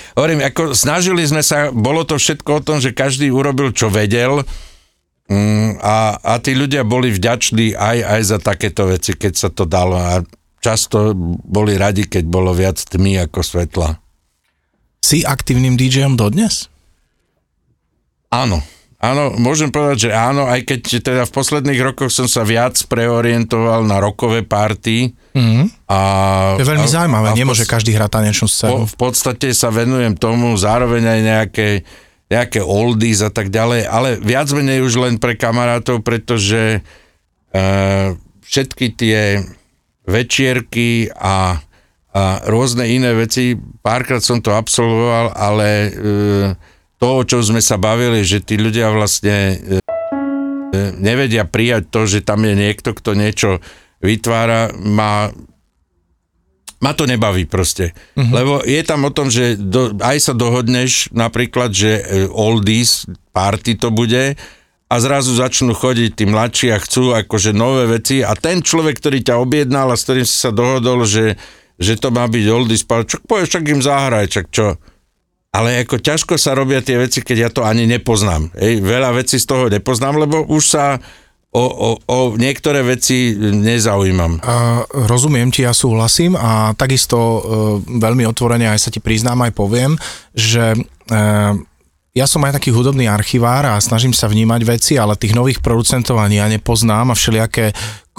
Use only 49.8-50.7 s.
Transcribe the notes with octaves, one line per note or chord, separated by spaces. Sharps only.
E5
C#4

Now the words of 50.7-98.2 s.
nevedia prijať to, že tam je niekto, kto niečo vytvára, má ma to nebaví proste. Uh-huh. Lebo je tam o tom, že do, aj sa dohodneš napríklad, že e, oldies party to bude a zrazu začnú chodiť tí mladší a chcú akože nové veci a ten človek, ktorý ťa objednal a s ktorým si sa dohodol, že, že to má byť oldies party, čo povieš, čak im zahraj, čak čo. Ale ako ťažko sa robia tie veci, keď ja to ani nepoznám. Ej, veľa vecí z toho nepoznám, lebo už sa o, o, o niektoré veci nezaujímam. Uh, rozumiem ti, ja súhlasím a takisto uh, veľmi otvorene aj sa ti priznám, aj poviem, že uh, ja som aj taký hudobný archivár a snažím sa vnímať veci, ale tých nových producentov ani ja nepoznám a všelijaké